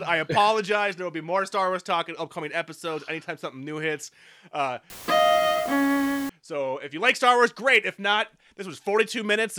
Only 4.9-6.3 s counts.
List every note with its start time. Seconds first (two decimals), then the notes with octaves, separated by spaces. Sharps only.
5.08 D#5 F5
5.68 C#4